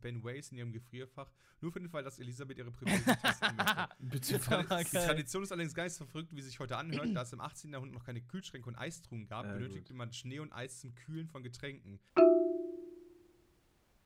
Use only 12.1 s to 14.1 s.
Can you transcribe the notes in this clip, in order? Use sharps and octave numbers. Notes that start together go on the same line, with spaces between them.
D#4 F4 F#4 E5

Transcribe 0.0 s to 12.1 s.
Ben Ways in ihrem Gefrierfach, nur für den Fall, dass Elisabeth ihre Privilegien testen möchte. Bitte Die. Tradition ist allerdings gar nicht so verrückt, wie sich heute anhört, da es im 18. Jahrhundert noch keine Kühlschränke und Eistruhen gab, Ja, benötigte gut. man Schnee und Eis zum Kühlen von Getränken.